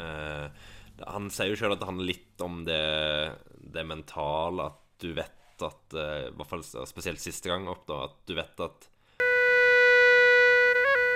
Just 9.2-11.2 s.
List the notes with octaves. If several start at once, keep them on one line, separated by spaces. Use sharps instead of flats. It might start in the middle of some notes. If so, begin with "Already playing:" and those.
Already playing: B4
B4
C#5
B4